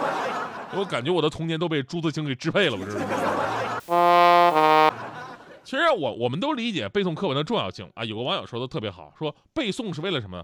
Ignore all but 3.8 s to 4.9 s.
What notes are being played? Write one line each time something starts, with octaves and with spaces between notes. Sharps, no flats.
F3
D#3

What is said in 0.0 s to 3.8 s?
我感觉我的童年都被朱自清给支配了，我知道吗？